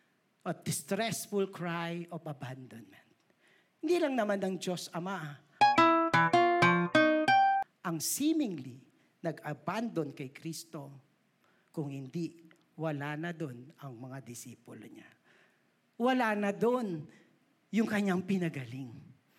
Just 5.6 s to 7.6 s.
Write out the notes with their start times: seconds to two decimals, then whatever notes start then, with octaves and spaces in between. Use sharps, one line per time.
5.61 G#5
5.78 E4
6.14 E3
6.33 F4
6.62 F3
6.95 D#4
7.28 G5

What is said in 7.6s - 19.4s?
ang seemingly nag-abandon kay Kristo, kung hindi, wala na doon ang mga disipulo niya. Wala na doon yung kanyang pinagaling.